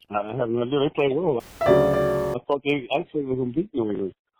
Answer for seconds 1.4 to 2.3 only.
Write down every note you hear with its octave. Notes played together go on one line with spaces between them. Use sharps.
E5
D2 C#3 F#3 D5
D5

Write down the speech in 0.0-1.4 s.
I have no idea. They played well.